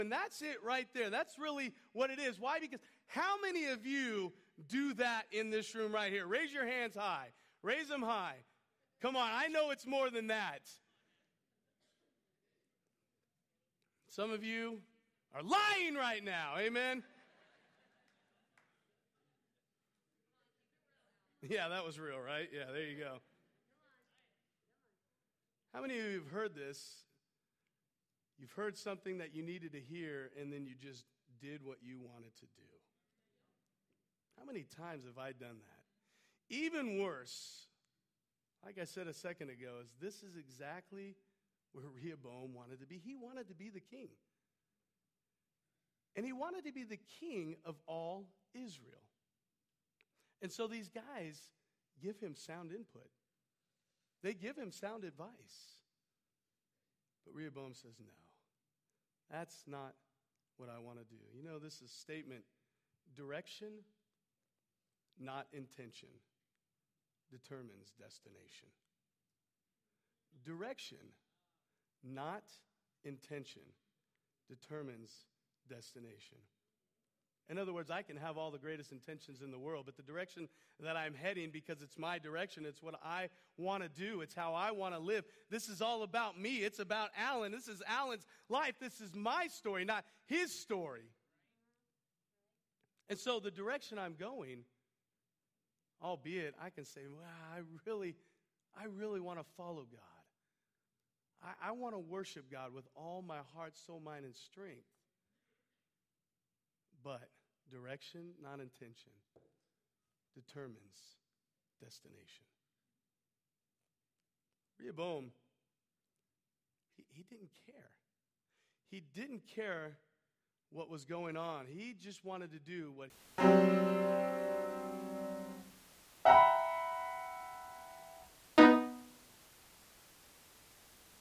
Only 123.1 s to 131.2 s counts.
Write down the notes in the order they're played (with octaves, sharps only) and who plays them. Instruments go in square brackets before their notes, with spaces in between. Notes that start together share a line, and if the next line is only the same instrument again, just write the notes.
[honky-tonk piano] F#3 G3 C4 D4 G4
[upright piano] E5 F#5 G5 A#5 B5
[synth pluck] B3 D#4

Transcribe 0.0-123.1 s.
And that's it right there. That's really what it is. Why? Because how many of you do that in this room right here? Raise your hands high. Raise them high. Come on, I know it's more than that. Some of you are lying right now. Amen. Yeah, that was real, right? Yeah, there you go. How many of you have heard this? You've heard something that you needed to hear, and then you just did what you wanted to do. How many times have I done that? Even worse, like I said a second ago, is this is exactly where Rehoboam wanted to be. He wanted to be the king. And he wanted to be the king of all Israel. And so these guys give him sound input. They give him sound advice. But Rehoboam says, no, that's not what I want to do. You know, this is statement direction, not intention, determines destination. Direction, not intention, determines destination. In other words, I can have all the greatest intentions in the world, but the direction that I'm heading, because it's my direction, it's what I want to do, it's how I want to live. This is all about me. It's about Allen. This is Allen's life. This is my story, not his story. And so the direction I'm going, albeit I can say, well, I really, I really want to follow God. I, I want to worship God with all my heart, soul, mind, and strength. But direction, not intention, determines destination. Rehoboam, he, he didn't care. He didn't care what was going on. He just wanted to do what